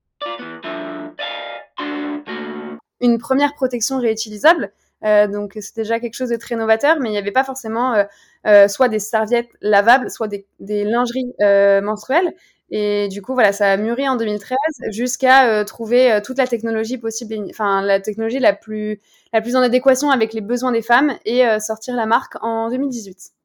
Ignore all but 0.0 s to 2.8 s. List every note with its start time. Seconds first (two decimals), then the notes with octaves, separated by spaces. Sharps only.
0.22 F4 D5
0.39 E3 B3
0.64 G2 D3 F3 E5
1.19 D5 D#5 F5 F#5 G#5
1.78 C#2 G2 D3 D4 F#4 C6
2.27 D3 A3 A#3 F#4